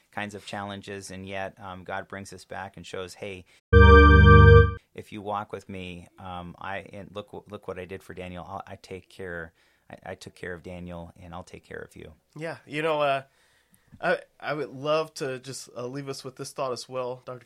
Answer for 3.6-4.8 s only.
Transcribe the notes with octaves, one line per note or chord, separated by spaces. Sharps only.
D2 G2 A#4 D6 G6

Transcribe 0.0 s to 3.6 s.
kinds of challenges. And yet, um, God brings us back and shows, "Hey,